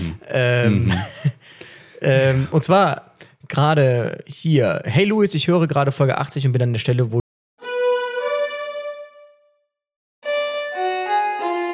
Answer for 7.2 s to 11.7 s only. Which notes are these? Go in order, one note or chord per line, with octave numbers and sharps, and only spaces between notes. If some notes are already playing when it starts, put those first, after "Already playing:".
B4
D5
D5
F#4
G#4
F4